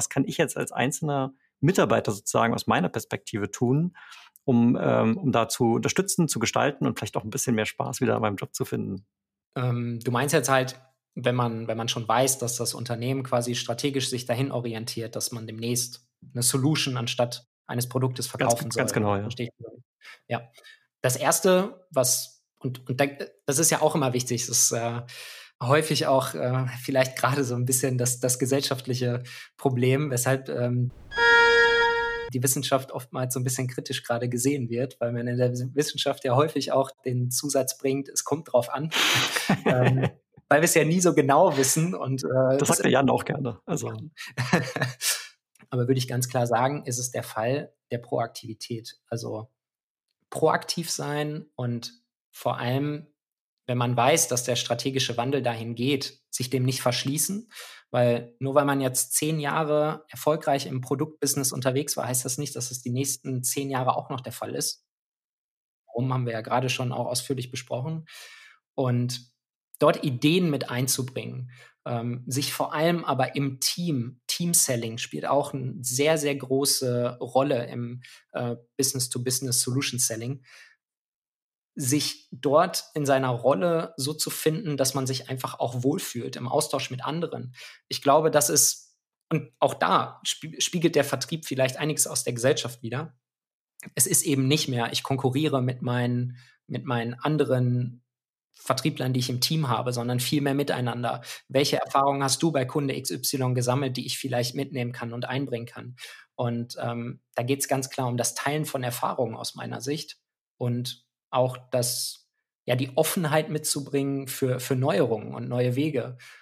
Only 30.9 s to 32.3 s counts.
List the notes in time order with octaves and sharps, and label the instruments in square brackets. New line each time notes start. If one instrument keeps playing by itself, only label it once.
[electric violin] A#4 G#6